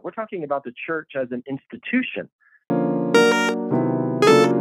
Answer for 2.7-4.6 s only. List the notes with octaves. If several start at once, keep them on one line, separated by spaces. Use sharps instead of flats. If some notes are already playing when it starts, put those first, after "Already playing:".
Already playing: D3 F3 A#3 C#4 F4
F#3 A#3 D4 F#4 A#4
C3 D#3 F#3 B3 E4
G#4
C#3 F#3 A#3 D4 F4 A4